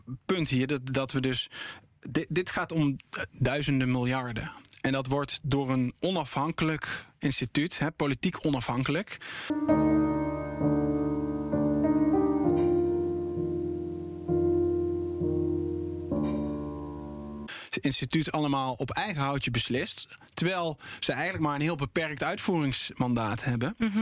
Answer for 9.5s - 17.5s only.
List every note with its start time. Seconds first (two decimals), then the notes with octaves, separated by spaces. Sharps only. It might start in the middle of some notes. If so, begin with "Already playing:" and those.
Already playing: D4 D#4
9.69 D2 D3 D#4
10.61 D2 D3
11.52 D2 D3 D4
11.84 D#4
12.13 G4
12.44 F2 D#3 F4
13.36 F2 D#3
14.28 F2 D#3 F4
15.21 F2 D#3
16.12 D2 D3